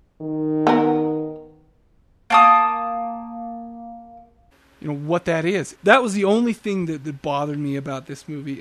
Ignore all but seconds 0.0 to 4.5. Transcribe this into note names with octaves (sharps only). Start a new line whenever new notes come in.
D#3
B3 A#4
A#3 A5 D#6